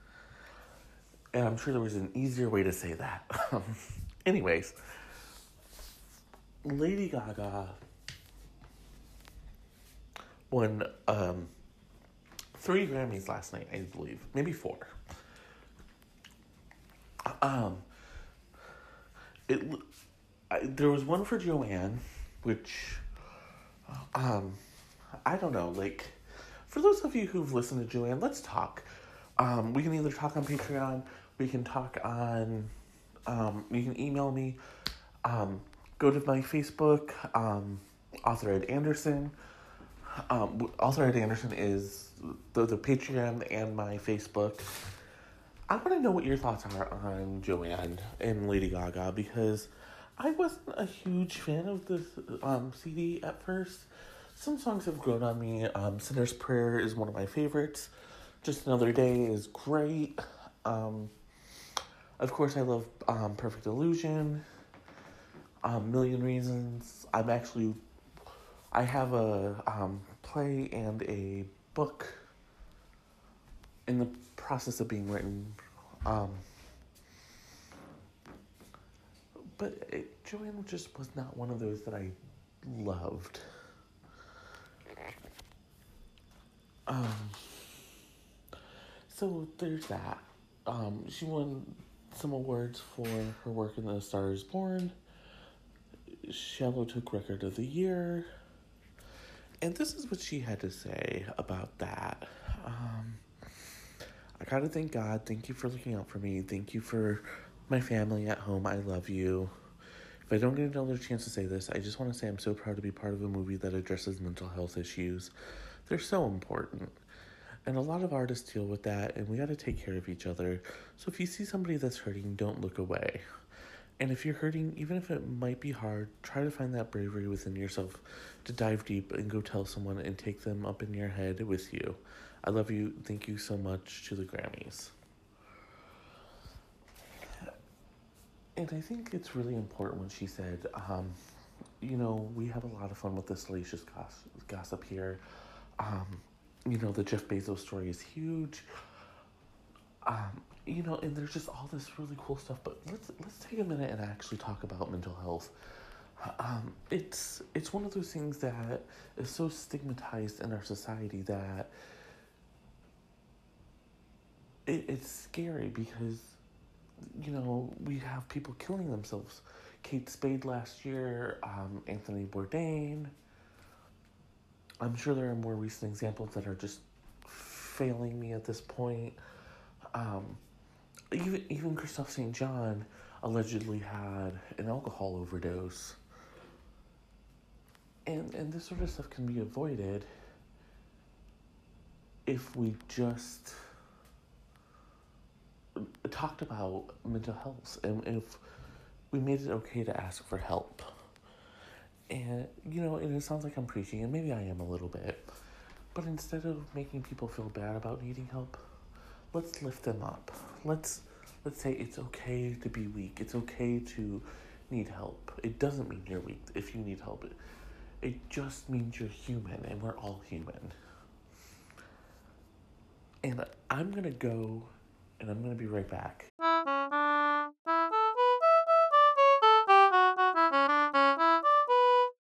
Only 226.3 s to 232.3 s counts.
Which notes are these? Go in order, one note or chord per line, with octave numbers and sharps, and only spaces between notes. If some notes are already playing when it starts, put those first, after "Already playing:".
E4
C#4
D4
E4
A4
B4
E5
E5
D5
C#5
A4
G4
F#4
F#4
E4
C#4
D4
C#4
E4
D5
B4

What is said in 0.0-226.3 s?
and I'm sure there was an easier way to say that. Anyways, Lady Gaga won um, three Grammys last night, I believe, maybe four. Um, it I, there was one for Joanne, which, um, I don't know. Like, for those of you who've listened to Joanne, let's talk. Um, we can either talk on Patreon, we can talk on, um, you can email me. Um, go to my Facebook, um, author Ed Anderson. Um, author Ed Anderson is the, the Patreon and my Facebook. I want to know what your thoughts are on Joanne and Lady Gaga because I wasn't a huge fan of this um, CD at first. Some songs have grown on me. Um, Sinner's Prayer is one of my favorites. Just Another Day is great. Um, of course, I love um, Perfect Illusion. Um, Million Reasons. I'm actually, I have a um, play and a book in the process of being written. Um, but it, Joanne just was not one of those that I loved. Um, so there's that. Um, she won some awards for her work in The Stars Born. Shallow took Record of the Year. And this is what she had to say about that. Um, I gotta thank God. Thank you for looking out for me. Thank you for my family at home, I love you. If I don't get another chance to say this, I just want to say I'm so proud to be part of a movie that addresses mental health issues. They're so important. And a lot of artists deal with that, and we got to take care of each other. So if you see somebody that's hurting, don't look away. And if you're hurting, even if it might be hard, try to find that bravery within yourself to dive deep and go tell someone and take them up in your head with you. I love you. Thank you so much to the Grammys. And I think it's really important when she said, um, you know, we have a lot of fun with the salacious gossip here. Um, you know, the Jeff Bezos story is huge. Um, you know, and there's just all this really cool stuff. But let's let's take a minute and actually talk about mental health. Um, it's it's one of those things that is so stigmatized in our society that it, it's scary because, you know, we have people killing themselves. Kate Spade last year, um, Anthony Bourdain. I'm sure there are more recent examples that are just failing me at this point. Um, even even Kristoff St. John allegedly had an alcohol overdose. And and this sort of stuff can be avoided if we just talked about mental health and if we made it okay to ask for help. And you know, and it sounds like I'm preaching, and maybe I am a little bit. But instead of making people feel bad about needing help, let's lift them up. Let's let's say it's okay to be weak. It's okay to need help. It doesn't mean you're weak if you need help. It, it just means you're human and we're all human. And I'm going to go and I'm going to be right back.